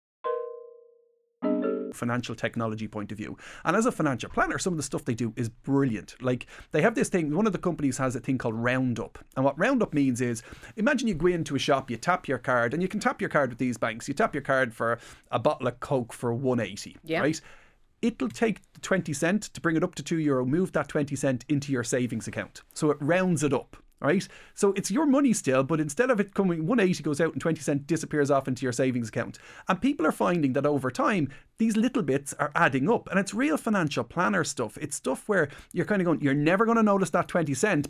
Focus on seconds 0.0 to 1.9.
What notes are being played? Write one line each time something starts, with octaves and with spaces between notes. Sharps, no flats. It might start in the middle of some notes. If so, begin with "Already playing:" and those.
A#4 B4 D#5 C6
G3 B3 C4 D4 G#4 D#5
G4 A4 C#5